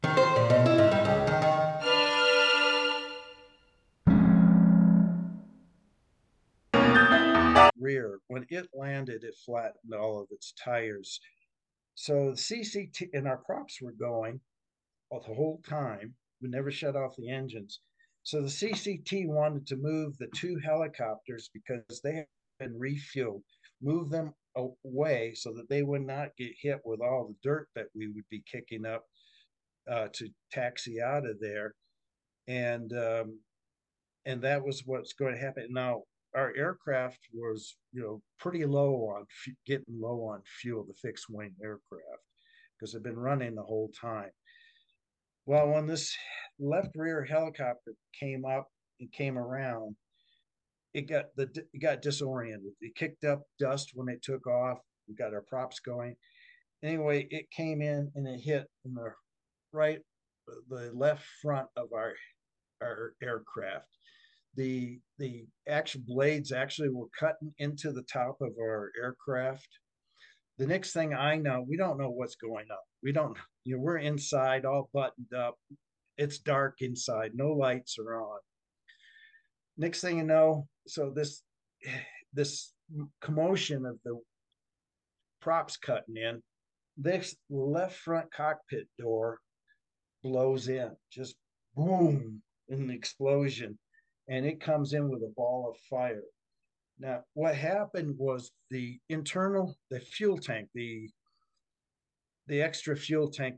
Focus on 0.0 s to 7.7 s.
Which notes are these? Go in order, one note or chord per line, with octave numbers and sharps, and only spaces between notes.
D#3
C5
A#2
B2
E4
G#2
G3
C#2
D#3
D#3
D4 B4 F6
F3 G#3 C4 C#4
D#2 B2 A#3 C#4
D#6 G6 A6
C4 E4
E2
G#4 D5 E5 F#5 G#5 A#5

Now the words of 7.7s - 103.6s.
rear when it landed it flattened all of its tires. So the cct and our props were going the whole time. We never shut off the engines. So the cct wanted to move the two helicopters because they had been refueled move them away so that they would not get hit with all the dirt that we would be kicking up uh, to taxi out of there, and um, and that was what's going to happen. Now our aircraft was you know pretty low on getting low on fuel, the fixed wing aircraft, because they've been running the whole time. Well, when this left rear helicopter came up and came around, it got the it got disoriented. It kicked up dust when it took off. We got our props going. Anyway, it came in and it hit in the right, the left front of our our aircraft. the the actual blades actually were cutting into the top of our aircraft. The next thing I know, we don't know what's going on. We don't, you know, we're inside all buttoned up. It's dark inside, no lights are on. Next thing you know, so this this commotion of the props cutting in, this left front cockpit door blows in, just boom, in the explosion and it comes in with a ball of fire. Now, what happened was the internal, the fuel tank, the the extra fuel tank